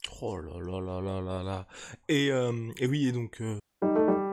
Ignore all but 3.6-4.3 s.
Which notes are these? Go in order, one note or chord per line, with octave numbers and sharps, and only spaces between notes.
G3 D#4
A3
G3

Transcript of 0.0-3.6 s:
Oh là là là là là là. Et, euh, et oui, et donc